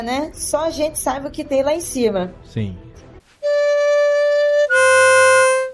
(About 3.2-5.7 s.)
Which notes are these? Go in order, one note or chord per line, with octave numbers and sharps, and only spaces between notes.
D5
C5 F#6